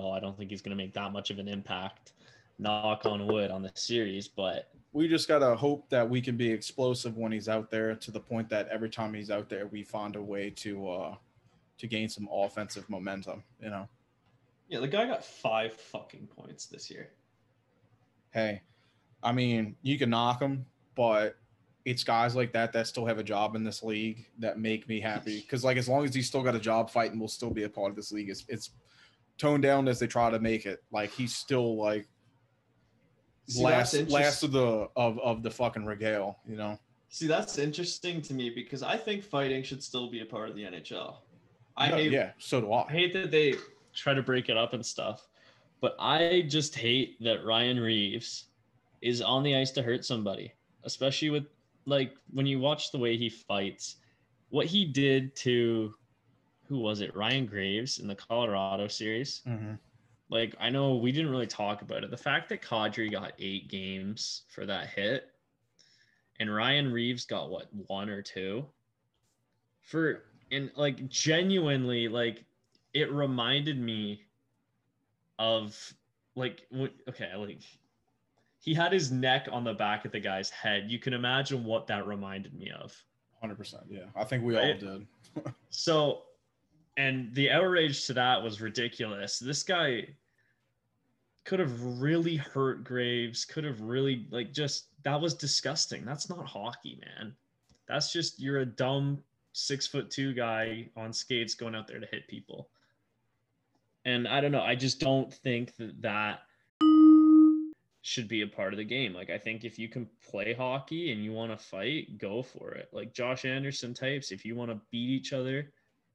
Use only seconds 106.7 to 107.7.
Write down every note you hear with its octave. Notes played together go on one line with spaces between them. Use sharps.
D#4